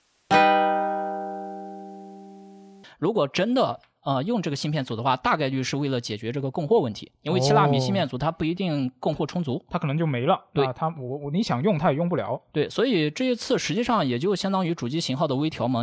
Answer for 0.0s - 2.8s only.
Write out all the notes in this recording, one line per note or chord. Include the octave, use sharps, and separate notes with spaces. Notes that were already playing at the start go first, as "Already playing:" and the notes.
G3 D#4 B4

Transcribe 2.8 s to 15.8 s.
如果真的。呃，用这个芯片组的话，大概率是为了解决这个供货问题，因为七纳米芯片组它不一定供货充足，它可能就没了。对，它我我你想用它也用不了。对，所以这一次实际上也就相当于主机型号的微调嘛。